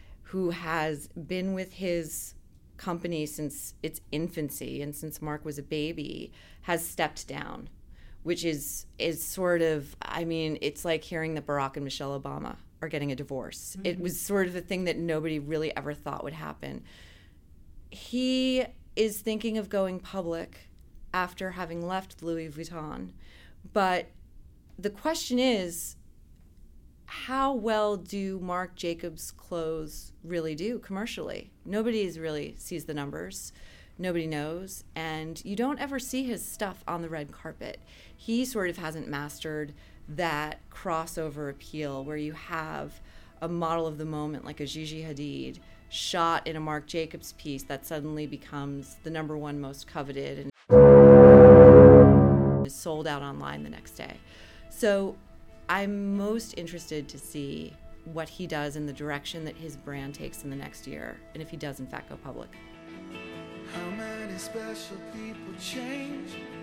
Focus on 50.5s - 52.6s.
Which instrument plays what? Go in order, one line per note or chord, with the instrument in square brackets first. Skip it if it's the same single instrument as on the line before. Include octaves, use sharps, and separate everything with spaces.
[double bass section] C#2 G2 [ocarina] B4